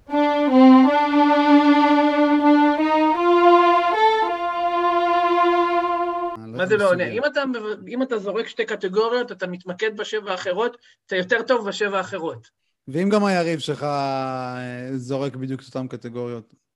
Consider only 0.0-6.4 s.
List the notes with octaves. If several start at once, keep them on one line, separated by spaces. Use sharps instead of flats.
D4
C4
D4
D4
D#4
F4
A4
F4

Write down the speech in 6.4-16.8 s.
מה זה לא עונה? אם אתה, אם אתה זורק שתי קטגוריות, אתה מתמקד בשבע האחרות, אתה יותר טוב בשבע האחרות. ואם גם היריב שלך אה, זורק בדיוק את אותן קטגוריות.